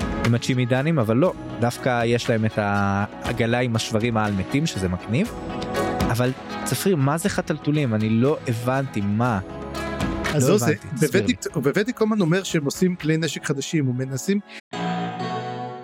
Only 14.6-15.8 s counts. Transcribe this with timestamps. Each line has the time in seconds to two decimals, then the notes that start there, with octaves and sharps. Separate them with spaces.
14.73 A#2 F3 E4 G#4 F#5
15.20 B2 A3 F#4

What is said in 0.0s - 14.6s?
עם הצ'ימידנים אבל לא. דווקא יש להם את העגלה עם השברים העל מתים שזה מגניב. אבל צפריר מה זה חתלתולים? אני לא הבנתי מה. אז לא זה, בוודיק קומן אומר שהם עושים כלי נשק חדשים ומנסים,